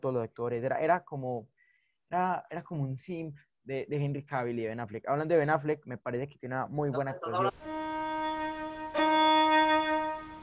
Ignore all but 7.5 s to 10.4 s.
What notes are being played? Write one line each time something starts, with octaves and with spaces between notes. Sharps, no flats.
D#4
D#4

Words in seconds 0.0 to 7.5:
todos los actores. Era, era como era, era como un simp de, de Henry Cavill y de Ben Affleck. Hablando de Ben Affleck, me parece que tiene una muy buena Estás actuación.